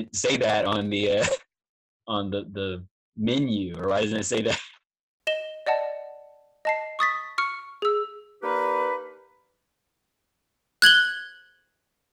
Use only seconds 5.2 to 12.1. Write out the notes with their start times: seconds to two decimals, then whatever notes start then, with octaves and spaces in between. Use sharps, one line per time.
5.27 D#5 E7 G7
5.66 D5 D#5 F#5 A5
6.65 D#5 A5 C7
6.99 C#6 D#6 A6 B6
7.38 C#6 F6 C#7
7.82 G#4 E6
8.42 A#3 D4 D#4 G4 B4
10.82 F#6 G#6 F#7 G7